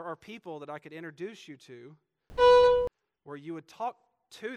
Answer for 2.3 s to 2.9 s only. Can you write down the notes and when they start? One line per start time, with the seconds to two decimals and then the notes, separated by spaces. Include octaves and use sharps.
2.38 B4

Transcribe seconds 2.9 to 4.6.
where you would talk to